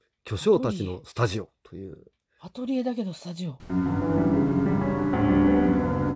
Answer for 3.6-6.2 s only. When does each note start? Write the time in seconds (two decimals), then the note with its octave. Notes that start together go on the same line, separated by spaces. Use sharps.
3.70 F#2
3.86 G1
4.02 E3
4.17 G3
4.34 C#3
4.50 F#2
4.66 G3
4.81 C#4
4.97 D3
5.13 D2
5.29 G3
5.45 B3
5.62 F#2
5.78 F#1
5.94 D3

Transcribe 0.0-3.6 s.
巨匠たちのスタジオという、アトリエだけどスタジオ。